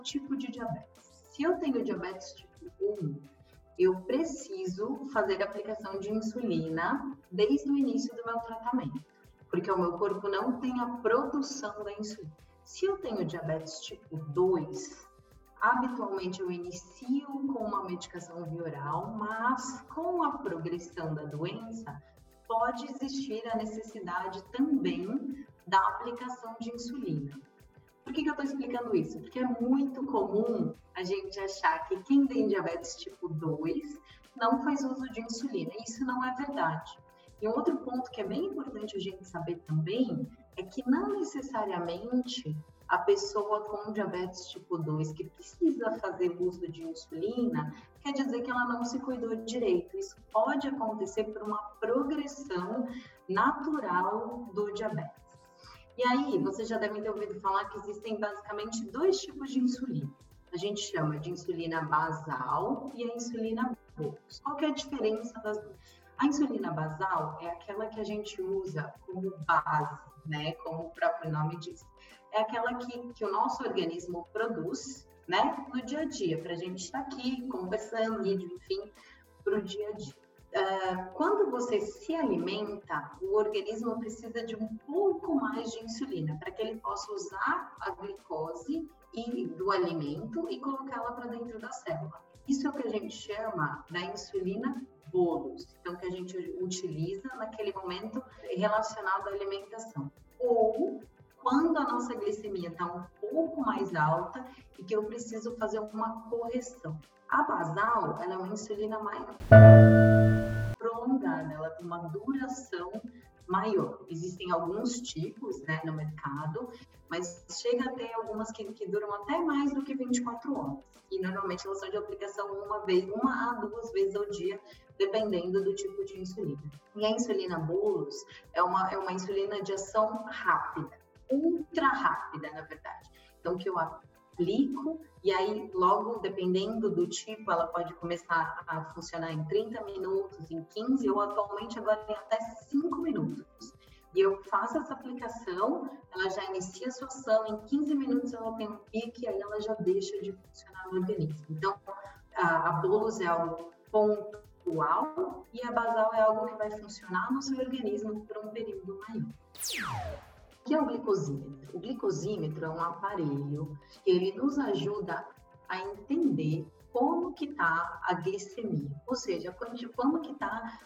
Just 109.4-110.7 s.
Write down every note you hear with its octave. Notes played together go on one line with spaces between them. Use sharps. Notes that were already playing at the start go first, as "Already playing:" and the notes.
A2 D5 E5 F#6 A6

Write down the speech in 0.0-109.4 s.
tipo de diabetes. Se eu tenho diabetes tipo 1, eu preciso fazer a aplicação de insulina desde o início do meu tratamento, porque o meu corpo não tem a produção da insulina. Se eu tenho diabetes tipo 2, habitualmente eu inicio com uma medicação via oral, mas com a progressão da doença, pode existir a necessidade também da aplicação de insulina. Por que, que eu estou explicando isso? Porque é muito comum a gente achar que quem tem diabetes tipo 2 não faz uso de insulina. Isso não é verdade. E um outro ponto que é bem importante a gente saber também é que não necessariamente a pessoa com diabetes tipo 2 que precisa fazer uso de insulina, quer dizer que ela não se cuidou direito. Isso pode acontecer por uma progressão natural do diabetes. E aí, vocês já devem ter ouvido falar que existem basicamente dois tipos de insulina. A gente chama de insulina basal e a insulina bolus. Qual é a diferença das duas? A insulina basal é aquela que a gente usa como base, né? Como o próprio nome diz. É aquela que, que o nosso organismo produz, né? No dia a dia, para a gente estar aqui conversando, enfim, para o dia a dia. Uh, quando você se alimenta, o organismo precisa de um pouco mais de insulina para que ele possa usar a glicose e, do alimento e colocá-la para dentro da célula. Isso é o que a gente chama da insulina bolos, então que a gente utiliza naquele momento relacionado à alimentação. Ou quando a nossa glicemia está um pouco mais alta e que eu preciso fazer uma correção. A basal, ela é uma insulina mais